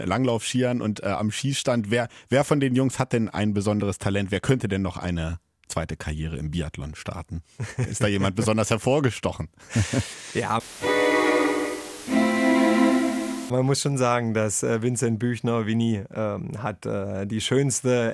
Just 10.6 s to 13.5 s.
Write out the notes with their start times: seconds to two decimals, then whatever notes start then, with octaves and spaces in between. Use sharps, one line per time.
10.84 D4 D#4 F#4 G#4 B4
12.08 A3 C4 E4 F4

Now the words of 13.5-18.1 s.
man muss schon sagen, dass Vincent Büchner, Winnie, ähm, hat äh, die schönste,